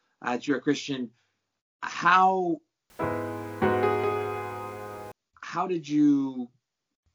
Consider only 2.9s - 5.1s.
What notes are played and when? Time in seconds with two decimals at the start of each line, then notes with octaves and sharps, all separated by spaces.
2.99 G#2 G#3 B3 E4
3.62 G#2 G#3 B3 F#4
3.83 G#4
4.03 G#4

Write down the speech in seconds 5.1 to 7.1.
how did you